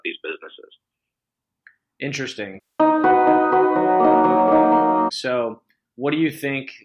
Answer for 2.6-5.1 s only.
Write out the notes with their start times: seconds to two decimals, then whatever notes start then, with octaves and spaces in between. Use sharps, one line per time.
2.79 D#4
3.04 F#4 B4
3.27 D#4
3.52 F#4 B4
3.75 F#3
4.00 A#3 D#4
4.24 F#3
4.47 A#3 D#4
4.72 A#3